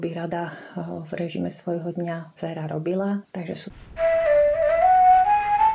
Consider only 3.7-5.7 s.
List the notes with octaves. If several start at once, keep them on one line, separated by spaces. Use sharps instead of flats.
E5
D5
E5
D5
E5
F#5
G#5
A5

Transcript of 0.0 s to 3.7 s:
by rada eh, v režime svojho dňa dcera robila. Takže sú